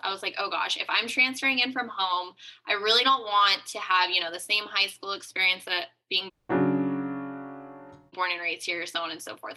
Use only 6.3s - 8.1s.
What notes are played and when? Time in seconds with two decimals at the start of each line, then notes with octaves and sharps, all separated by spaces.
6.49 C#3 F#3 D4 F#4